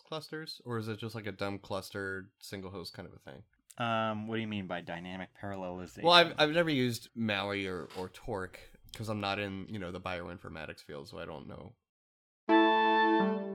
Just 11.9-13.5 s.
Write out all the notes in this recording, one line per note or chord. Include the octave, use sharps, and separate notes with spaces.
A3 E4 A5
G3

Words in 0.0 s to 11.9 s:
clusters, or is it just like a dumb clustered single host kind of a thing? Um, what do you mean by dynamic parallelization? Well, I've I've never used Maui or or Torque because I'm not in you know the bioinformatics field, so I don't know.